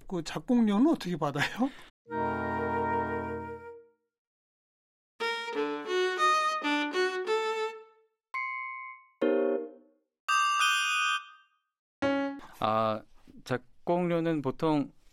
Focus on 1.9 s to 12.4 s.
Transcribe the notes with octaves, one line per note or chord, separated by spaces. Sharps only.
F2 B2 A3 D#4 A#4
A#4
D3
F#4
D#5
D4
F#4
A4
C6 C7 C#7
B3 D#4 G4 A#4 C5 C#5
D6 D#6 G6 F7
D#6 F#6 D#7 G7
C#4